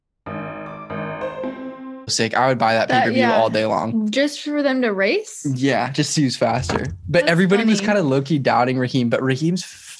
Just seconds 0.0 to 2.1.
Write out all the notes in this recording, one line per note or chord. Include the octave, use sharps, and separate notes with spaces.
G#1
D6
G#1
C5
C4